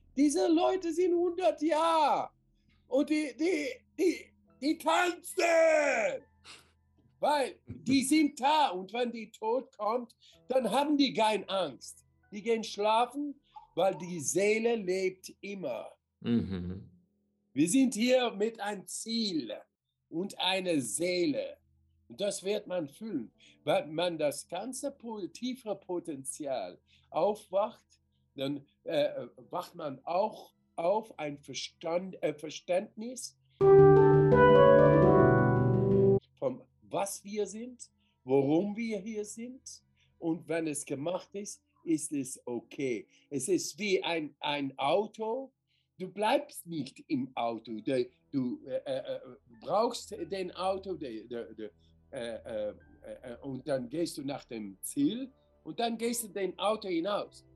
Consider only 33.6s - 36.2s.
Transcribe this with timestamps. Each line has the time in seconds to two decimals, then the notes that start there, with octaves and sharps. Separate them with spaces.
33.61 D3 G4
33.79 D3
33.96 D3 A4
34.13 D3
34.32 A3 B4
34.50 A3
34.55 C#5
34.67 D3
34.79 D5
34.85 D3
34.93 E4
35.02 G3 F#4
35.20 B2
35.38 B2
35.56 B2
35.74 G3
35.91 G3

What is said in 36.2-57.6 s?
von was wir sind, warum wir hier sind. Und wenn es gemacht ist, ist es okay. Es ist wie ein, ein Auto. Du bleibst nicht im Auto. Du äh, äh, äh brauchst den Auto de, de, de, äh, äh, und dann gehst du nach dem Ziel und dann gehst du den Auto hinaus.